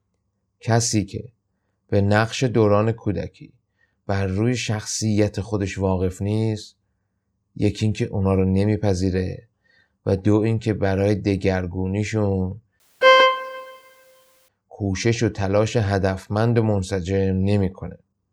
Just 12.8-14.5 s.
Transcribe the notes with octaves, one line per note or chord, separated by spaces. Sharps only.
C5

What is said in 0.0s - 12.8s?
کسی که به نقش دوران کودکی بر روی شخصیت خودش واقف نیست یکی اینکه اونا رو نمیپذیره و دو اینکه برای دگرگونیشون